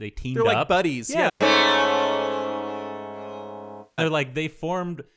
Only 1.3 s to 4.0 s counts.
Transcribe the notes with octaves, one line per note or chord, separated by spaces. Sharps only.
G#2 A3 C#4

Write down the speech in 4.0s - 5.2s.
they're like they formed.